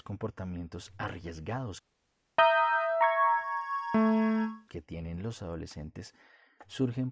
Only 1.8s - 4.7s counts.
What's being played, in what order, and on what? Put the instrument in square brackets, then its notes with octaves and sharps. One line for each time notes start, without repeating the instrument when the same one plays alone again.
[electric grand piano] E5 [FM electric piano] A#5 D#6 G6
[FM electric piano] A#5 C#6 G#6
[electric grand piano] A3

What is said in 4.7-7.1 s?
que tienen los adolescentes, surgen